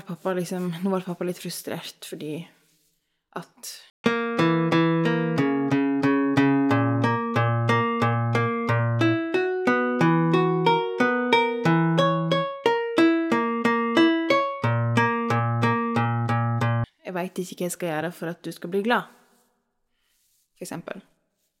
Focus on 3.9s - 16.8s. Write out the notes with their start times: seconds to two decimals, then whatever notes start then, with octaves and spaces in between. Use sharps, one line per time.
4.06 A#3
4.39 E3
4.72 E3
5.05 A#3
5.38 C#3
5.71 C#3
6.03 C#3
6.37 C#3
6.71 A#2
7.04 A#3
7.36 A#2
7.69 A#3
8.02 A#2
8.35 A#3
8.69 A#2
9.01 E4
9.34 F#4
9.67 B3
10.01 E3
10.33 F#4
10.66 A#4
11.00 B3
11.33 A#4
11.65 E3
11.99 C#5
12.32 C#5
12.66 A#4
12.98 E4
13.32 A#3
13.65 A#3
13.97 E4
14.30 C#5
14.64 A#2
14.97 A#3
15.30 A#2
15.63 A#3
15.96 A#2
16.29 A#2
16.61 A#2